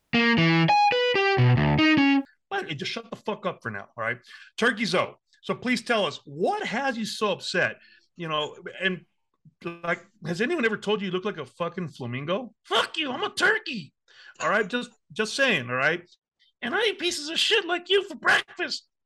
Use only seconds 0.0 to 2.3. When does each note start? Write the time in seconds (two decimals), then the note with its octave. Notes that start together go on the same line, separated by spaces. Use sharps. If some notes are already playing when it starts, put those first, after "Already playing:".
0.14 A#3
0.38 E3
0.69 G#5
0.92 B4
1.15 G4
1.38 B2
1.57 D2
1.79 D#4
1.98 C#4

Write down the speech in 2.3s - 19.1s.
But just shut the fuck up for now. All right. Turkey Zo. So please tell us what has you so upset? You know, and like, has anyone ever told you you look like a fucking flamingo? Fuck you, I'm a turkey. All right, just just saying, all right. And I eat pieces of shit like you for breakfast.